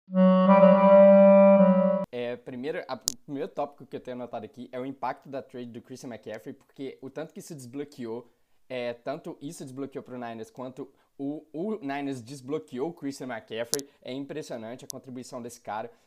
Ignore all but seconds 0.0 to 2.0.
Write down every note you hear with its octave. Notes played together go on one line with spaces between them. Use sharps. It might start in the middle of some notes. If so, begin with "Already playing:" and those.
F#3
G3
F#3
G3
F#3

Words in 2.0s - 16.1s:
É, primeiro, a, o primeiro tópico que eu tenho anotado aqui é o impacto da trade do Christian McCaffrey, porque o tanto que isso desbloqueou, é, tanto isso desbloqueou para Niners, quanto o, o Niners desbloqueou o Christian McCaffrey. É impressionante a contribuição desse cara.